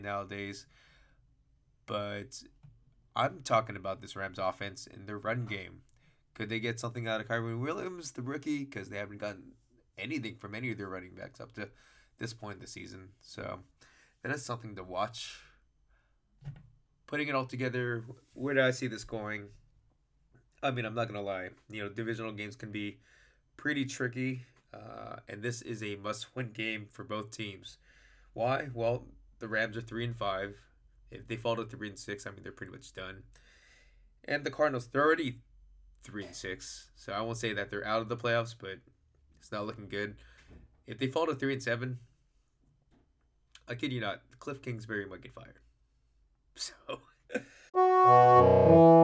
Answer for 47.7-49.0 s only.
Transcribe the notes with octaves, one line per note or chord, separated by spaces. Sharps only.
F#4
B2
F#2
E3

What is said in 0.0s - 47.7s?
nowadays. But I'm talking about this Rams offense in their run game. Could they get something out of Kyren Williams, the rookie? Because they haven't gotten anything from any of their running backs up to this point in the season. So that is something to watch. Putting it all together, where do I see this going? I mean, I'm not gonna lie. You know, divisional games can be pretty tricky, uh, and this is a must-win game for both teams. Why? Well, the Rams are three and five. If they fall to three and six, I mean, they're pretty much done. And the Cardinals, they're already three and six, so I won't say that they're out of the playoffs, but it's not looking good. If they fall to three and seven, I kid you not, Cliff Kingsbury might get fired. So,